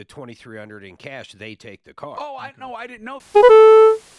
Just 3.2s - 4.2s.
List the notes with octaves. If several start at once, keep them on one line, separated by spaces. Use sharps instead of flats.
G#4
B4
A4